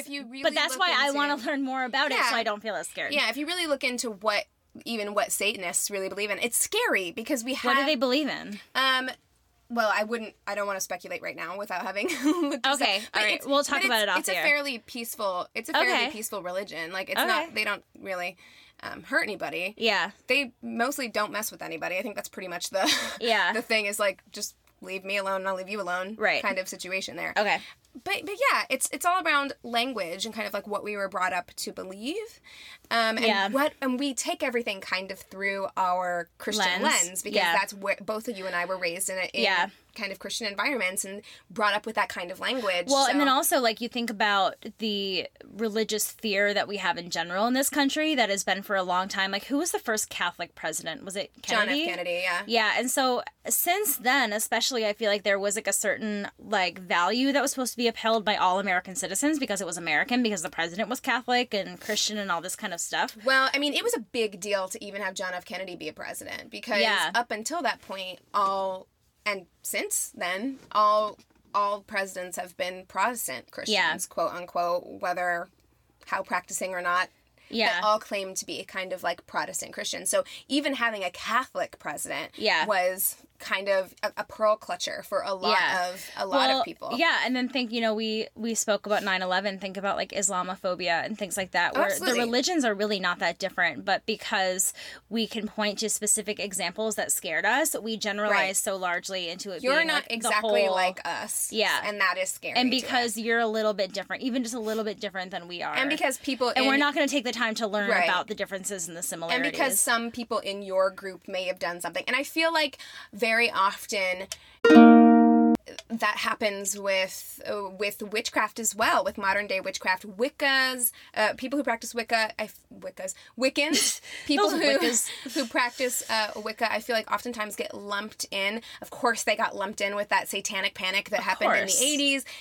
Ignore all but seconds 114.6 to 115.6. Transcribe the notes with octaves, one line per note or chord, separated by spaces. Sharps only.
A#4
D#4
A#3